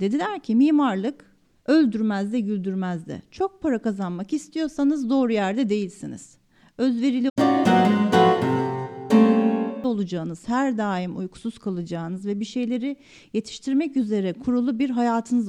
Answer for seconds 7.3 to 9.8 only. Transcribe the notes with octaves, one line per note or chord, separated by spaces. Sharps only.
C#4 D#4 F4 F#4 D5
F#3 A#3 B3 F#4 C5 F#5
G#3
F3 F#3 F4 F#4 A4 B4
C3
G3 A3 A#3 C4 C#4